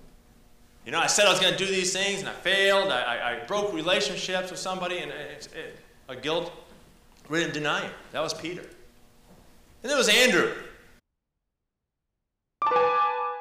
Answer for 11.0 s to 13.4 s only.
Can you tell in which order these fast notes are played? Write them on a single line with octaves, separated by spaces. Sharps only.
D6 A5 B4 G#5